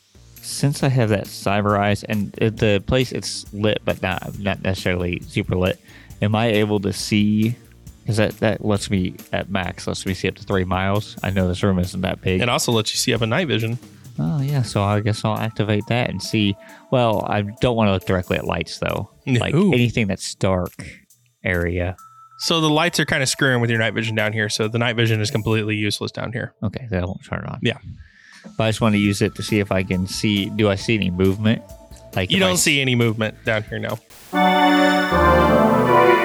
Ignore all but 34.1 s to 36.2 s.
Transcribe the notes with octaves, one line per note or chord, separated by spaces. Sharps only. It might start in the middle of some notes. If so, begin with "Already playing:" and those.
F#3 D4 F#5 A6
D#2 F3 C5 D5
B2 A3
F4 F#4 B4 D5